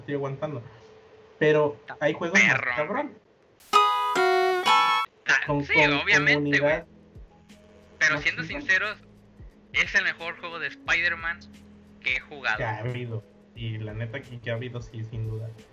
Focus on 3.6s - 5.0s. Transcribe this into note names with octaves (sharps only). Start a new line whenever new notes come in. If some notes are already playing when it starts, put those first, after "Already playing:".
G#4 B4 D#6
F#4 F5
B4 G#5 A5 C#6 E6